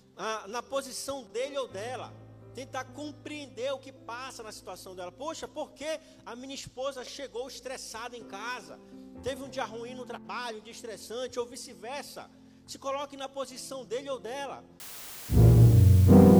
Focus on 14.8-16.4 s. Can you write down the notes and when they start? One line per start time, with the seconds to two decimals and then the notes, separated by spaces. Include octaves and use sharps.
15.31 B1 E2 A#2
15.67 F#2
16.07 B2 D#3 F3 G3 B3 C4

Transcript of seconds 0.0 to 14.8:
ah, na posição dele ou dela, tentar compreender o que passa na situação dela. Poxa, por que a minha esposa chegou estressada em casa? Teve um dia ruim no trabalho, um dia estressante, ou vice-versa. Se coloque na posição dele ou dela,